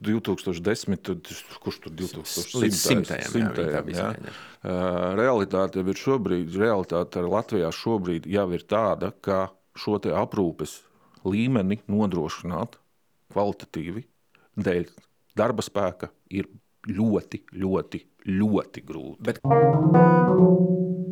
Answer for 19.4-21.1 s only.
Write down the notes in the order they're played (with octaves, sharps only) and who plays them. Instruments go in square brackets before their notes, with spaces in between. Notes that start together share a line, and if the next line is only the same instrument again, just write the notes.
[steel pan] C#3
[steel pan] D#3 [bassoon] A#3
[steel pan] C#3
D#3
F3
[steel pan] F3 [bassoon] B3
[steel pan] F#3
F3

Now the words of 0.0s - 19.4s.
2010, tad, kurš tur 2010. Līdz simtajam, simtajam, jā, jā. Realitāte jau ir šobrīd, realitāte Latvijā šobrīd jau ir tāda, ka šo aprūpes līmeni nodrošināt kvalitatīvi dēļ darba spēka ir ļoti, ļoti, ļoti grūti. Bet